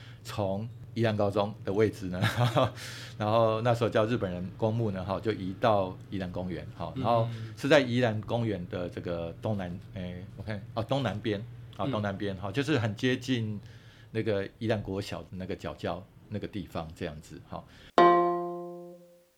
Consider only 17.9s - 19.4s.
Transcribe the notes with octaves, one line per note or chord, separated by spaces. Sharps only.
F3